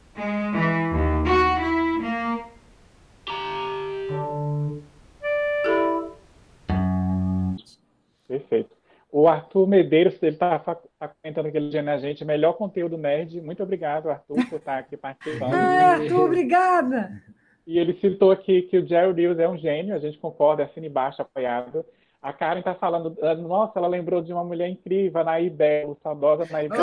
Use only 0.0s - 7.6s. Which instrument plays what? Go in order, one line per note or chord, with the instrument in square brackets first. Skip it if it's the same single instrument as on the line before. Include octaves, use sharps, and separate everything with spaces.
[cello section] G#3
E3
D#2
F#4
E4
A#3
[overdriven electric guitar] G4 A#5
[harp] D3
[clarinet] D5
[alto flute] E4 [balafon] G4 A4
[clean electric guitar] F#2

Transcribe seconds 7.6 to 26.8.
gente. Perfeito. O Arthur Medeiros, ele está comentando que ele a gente, melhor conteúdo nerd. Muito obrigado, Arthur, por estar aqui participando. Ah, Arthur, obrigada! E ele citou aqui que o Jerry Lewis é um gênio, a gente concorda, assina embaixo, apoiado. A Karen está falando, nossa, ela lembrou de uma mulher incrível, a Nair Belo, saudosa Nair Belo.